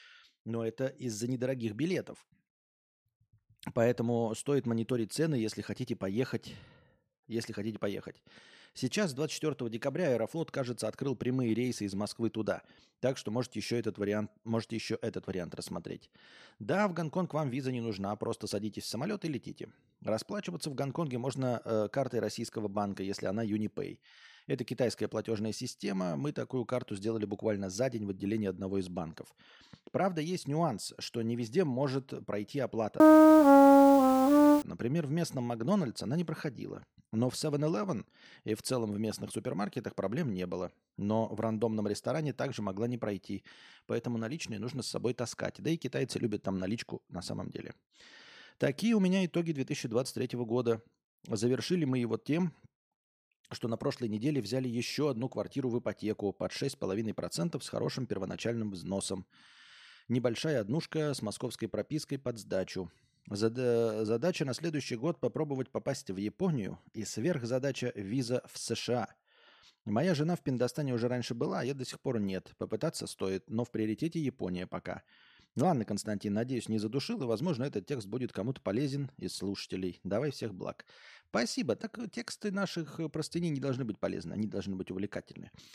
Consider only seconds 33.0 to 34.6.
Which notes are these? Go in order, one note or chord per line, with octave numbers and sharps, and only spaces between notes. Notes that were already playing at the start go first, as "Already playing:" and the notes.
Already playing: D#4
C#4
C4
D4